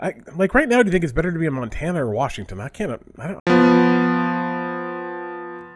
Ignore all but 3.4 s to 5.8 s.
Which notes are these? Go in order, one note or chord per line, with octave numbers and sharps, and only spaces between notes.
F3 B3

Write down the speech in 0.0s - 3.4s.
I, like right now, do you think it's better to be in Montana or Washington? I can't. I don't.